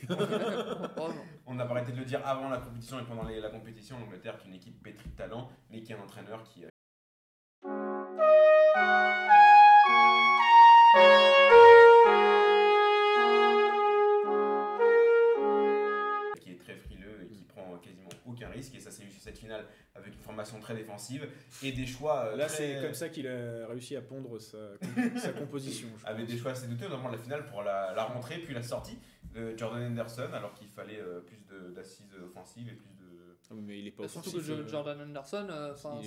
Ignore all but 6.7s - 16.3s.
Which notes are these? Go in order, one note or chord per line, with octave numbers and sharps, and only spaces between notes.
G#3 C#4 F#4
D#5
G#3 F#4 F#5
G#5
A#3 F#4 C#6
A#5
G#3 F#4 C#5
A#4
G#3 F#4 G#4
A#3 F#4
G#4
G#3 C#4 F#4 G#4
A#4
G#3 C#4 F#4 G#4